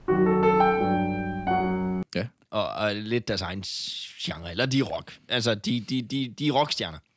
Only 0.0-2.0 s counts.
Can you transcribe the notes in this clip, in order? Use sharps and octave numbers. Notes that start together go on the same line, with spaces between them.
F#2 D#3 F#3 F#4
A4
A4
G5
G2 F#3
F#2 F#3 F#5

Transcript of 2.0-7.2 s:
Ja. Og, og lidt deres egen genre, eller de rock. Altså, de, de, de, de er rockstjerner.